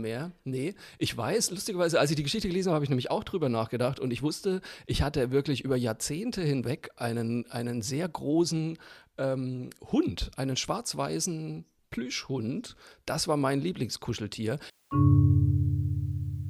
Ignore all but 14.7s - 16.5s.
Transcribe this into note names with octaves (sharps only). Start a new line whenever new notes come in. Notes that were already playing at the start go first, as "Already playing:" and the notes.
F2 G#2 C#3 D4 C#6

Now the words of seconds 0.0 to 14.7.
mehr. Nee, ich weiß, lustigerweise, als ich die Geschichte gelesen habe, habe ich nämlich auch drüber nachgedacht und ich wusste, ich hatte wirklich über Jahrzehnte hinweg einen, einen sehr großen ähm, Hund, einen schwarz-weißen Plüschhund, das war mein Lieblingskuscheltier.